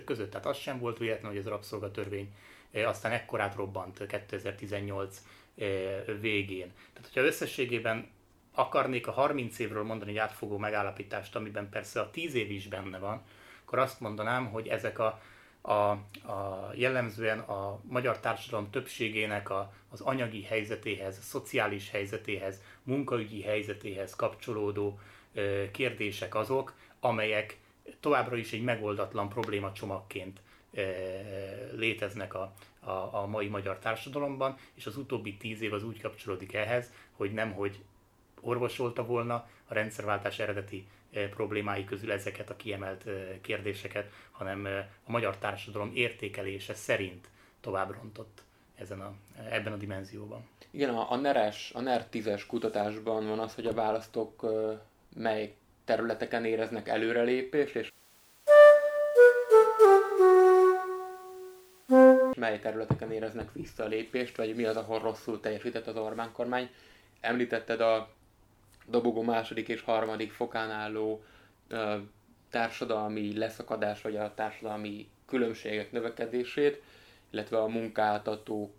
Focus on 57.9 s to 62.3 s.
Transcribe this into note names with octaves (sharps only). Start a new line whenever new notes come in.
D5
B4
A4
A4
G4
F#4
C4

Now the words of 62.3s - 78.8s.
mely területeken éreznek visszalépést, vagy mi az, ahol rosszul teljesített az Orbán kormány. Említetted a dobogó második és harmadik fokán álló társadalmi leszakadás, vagy a társadalmi különbségek növekedését, illetve a munkáltatók